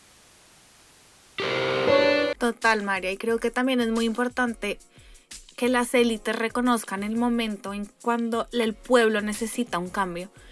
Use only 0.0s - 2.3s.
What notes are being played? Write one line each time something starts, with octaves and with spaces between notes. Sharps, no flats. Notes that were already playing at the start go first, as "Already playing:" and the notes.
G4 A#4 C5
D4 B4 C#5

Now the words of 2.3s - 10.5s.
Total, María, y creo que también es muy importante que las élites reconozcan el momento en cuando el pueblo necesita un cambio.